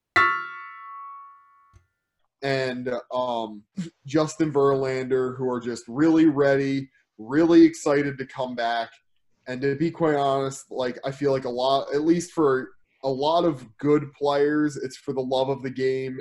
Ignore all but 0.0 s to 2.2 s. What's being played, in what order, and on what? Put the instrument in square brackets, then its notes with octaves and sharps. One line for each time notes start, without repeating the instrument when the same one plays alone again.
[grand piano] C#6 E6 F6 A6 B6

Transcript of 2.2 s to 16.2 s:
and um, Justin Verlander who are just really ready, really excited to come back. And to be quite honest, like I feel like a lot, at least for a lot of good players, it's for the love of the game